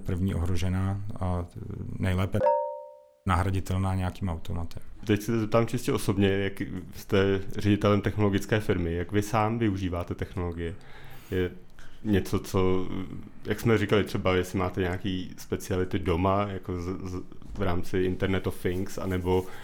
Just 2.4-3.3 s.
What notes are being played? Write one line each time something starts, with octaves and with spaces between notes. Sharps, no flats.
C5 D5 A#5